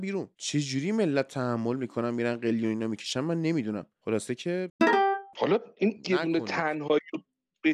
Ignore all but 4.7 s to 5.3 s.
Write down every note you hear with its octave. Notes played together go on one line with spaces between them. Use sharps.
E4
A#4
G4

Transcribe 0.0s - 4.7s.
بیرون. چه جوری ملت تحمل می‌کنن میرن قلیون اینا می‌کشن؟ من نمی‌دونم. خلاصه که